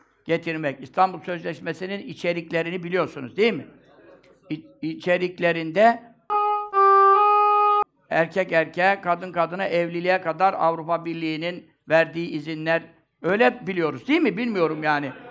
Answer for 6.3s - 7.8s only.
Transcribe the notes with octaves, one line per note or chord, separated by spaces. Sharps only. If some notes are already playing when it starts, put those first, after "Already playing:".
Already playing: G#4
G4
G#4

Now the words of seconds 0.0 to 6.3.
getirmek. İstanbul Sözleşmesi'nin içeriklerini biliyorsunuz değil mi? İ içeriklerinde